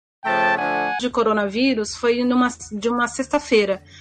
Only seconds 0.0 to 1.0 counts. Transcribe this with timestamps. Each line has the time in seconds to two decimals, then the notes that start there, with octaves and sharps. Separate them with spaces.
0.25 C#3 F3 A3 G5 A5
0.55 D3 F3 A3 D4 F#5 G#5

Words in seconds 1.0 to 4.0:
de coronavírus, foi numa, de uma sexta-feira.